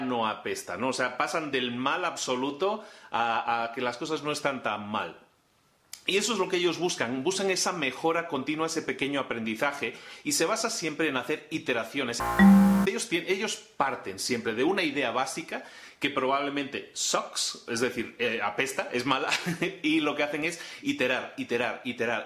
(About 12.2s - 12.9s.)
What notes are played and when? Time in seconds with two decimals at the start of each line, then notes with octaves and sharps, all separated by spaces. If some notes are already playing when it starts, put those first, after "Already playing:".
Already playing: A#1 A#2
12.39 G3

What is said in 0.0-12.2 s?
no apesta, ¿no? O sea, pasan del mal absoluto a, que las cosas no están tan mal. Y eso es lo que ellos buscan, buscan esa mejora continua, ese pequeño aprendizaje y se basa siempre en hacer iteraciones.